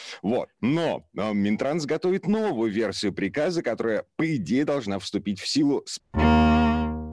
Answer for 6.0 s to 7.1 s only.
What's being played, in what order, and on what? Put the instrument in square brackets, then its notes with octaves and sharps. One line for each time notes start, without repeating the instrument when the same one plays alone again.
[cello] D#2 A#3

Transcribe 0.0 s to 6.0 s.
Вот. Но э, Минтранс готовит новую версию приказа, которая, по идее, должна вступить в силу с